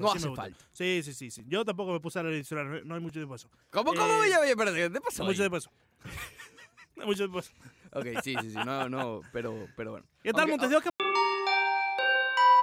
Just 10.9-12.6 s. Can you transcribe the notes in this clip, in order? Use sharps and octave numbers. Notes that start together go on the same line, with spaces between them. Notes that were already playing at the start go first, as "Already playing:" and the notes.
G4
A#5
G5
C5
B5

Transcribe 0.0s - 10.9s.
No hace falta. Sí, sí, sí, sí. Yo tampoco me puse a leer el diccionario. No hay mucho tiempo eso. ¿Cómo, cómo? Eh, oye, oye, espérate. ¿Qué pasó? No mucho tiempo eso. no mucho eso. Ok, sí, sí, sí. No, no. Pero, pero bueno. ¿Qué tal, Montes de Oca?